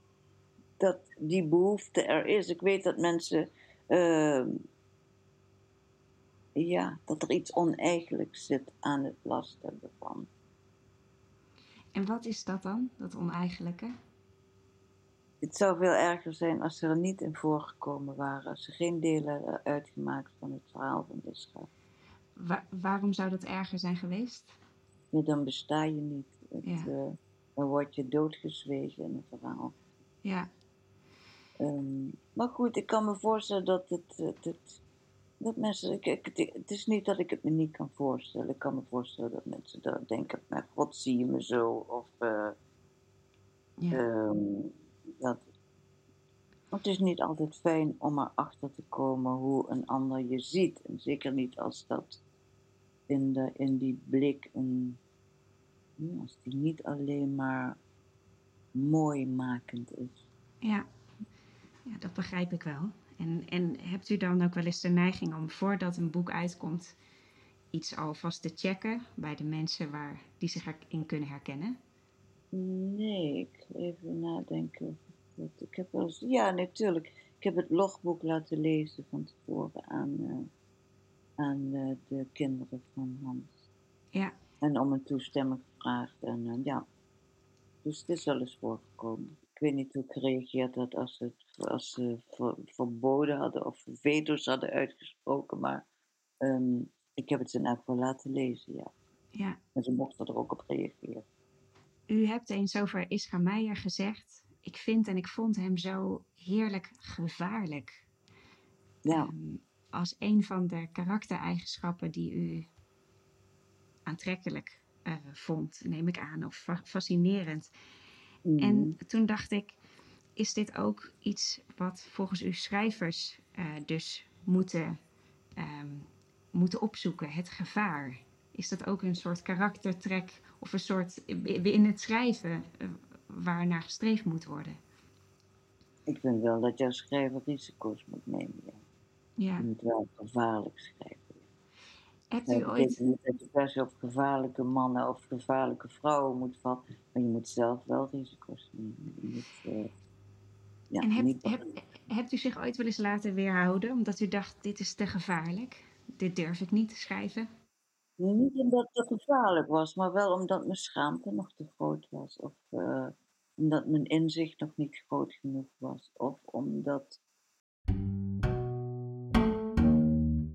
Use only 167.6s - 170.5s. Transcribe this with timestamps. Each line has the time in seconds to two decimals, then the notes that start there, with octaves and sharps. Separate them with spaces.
167.88 G2
168.43 B2
169.34 A3
169.77 D#2